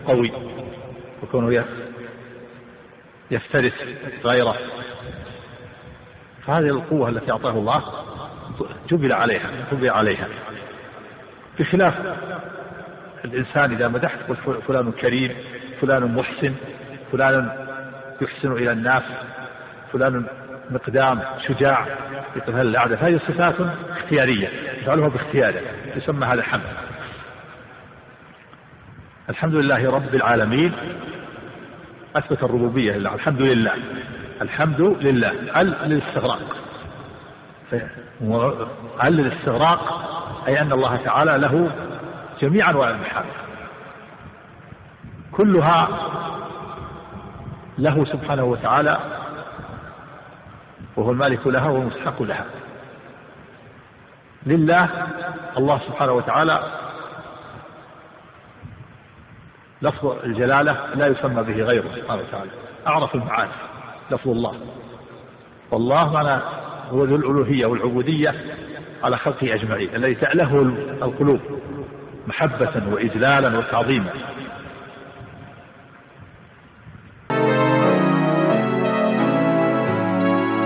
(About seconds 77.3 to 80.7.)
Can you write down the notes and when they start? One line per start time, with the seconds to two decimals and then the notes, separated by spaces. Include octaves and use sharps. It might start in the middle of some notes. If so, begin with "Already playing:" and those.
Already playing: C3 D#3 A3 D#4 A4
77.47 C5
77.81 D#3 F#3 C#4 E4 D#5
78.49 C3 F#3 A3 E5
78.84 D#5
79.18 C3 E3 A3 C#4 E4 E5
79.86 A2 F#3 C#4 E4
80.19 C#5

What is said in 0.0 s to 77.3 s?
قوي وكونه يفترس غيره. فهذه القوة التي أعطاه الله جبل عليها جبل عليها. بخلاف الإنسان إذا مدحت قلت فلان كريم فلان محسن فلان يحسن إلى الناس فلان مقدام شجاع يقتل الأعداء فهذه صفات اختيارية يفعلها باختيارة يسمى هذا حمد. الحمد لله رب العالمين أثبت الربوبية لله الحمد لله. الحمد لله. ال للاستغراق؟ ال للاستغراق؟ أي أن الله تعالى له جميع أنواع المحامد كلها له سبحانه وتعالى وهو المالك لها وهو المستحق لها. لله الله سبحانه وتعالى لفظ الجلالة لا يسمى به غيره سبحانه وتعالى. أعرف المعاني. لفظ الله. والله معنى هو ذو الألوهية والعبودية على خلقه أجمعين الذي تأله القلوب محبة وإجلالا وتعظيما.